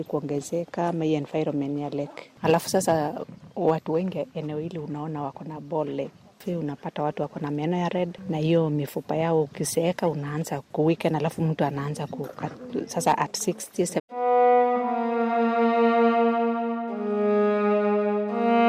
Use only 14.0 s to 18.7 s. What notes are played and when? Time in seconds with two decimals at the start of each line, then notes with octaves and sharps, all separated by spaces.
14.14 B3
14.83 A#3
16.93 G#3
18.34 A#3